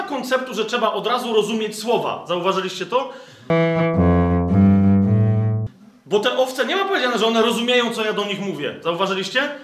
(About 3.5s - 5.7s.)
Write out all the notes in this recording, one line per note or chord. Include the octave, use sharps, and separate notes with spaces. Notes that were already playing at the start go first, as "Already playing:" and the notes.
Already playing: E3
F2
G2
A2